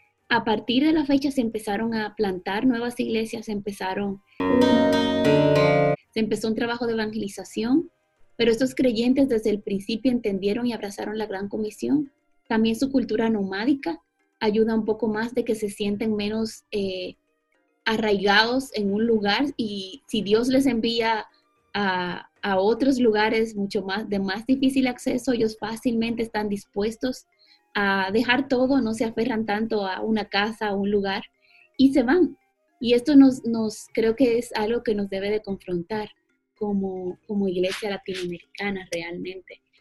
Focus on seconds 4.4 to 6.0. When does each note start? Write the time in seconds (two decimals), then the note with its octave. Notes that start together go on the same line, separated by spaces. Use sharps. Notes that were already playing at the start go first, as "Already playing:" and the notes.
Already playing: F#2
4.50 B3
4.61 D#4
4.71 A#3
4.92 D#4
5.25 D3
5.55 F3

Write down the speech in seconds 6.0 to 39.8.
se empezó un trabajo de evangelización, pero estos creyentes desde el principio entendieron y abrazaron la gran comisión. También su cultura nomádica ayuda un poco más de que se sienten menos eh, arraigados en un lugar y si Dios les envía a, a otros lugares mucho más de más difícil acceso, ellos fácilmente están dispuestos a dejar todo, no se aferran tanto a una casa, a un lugar y se van. Y esto nos, nos creo que es algo que nos debe de confrontar como, como iglesia latinoamericana realmente.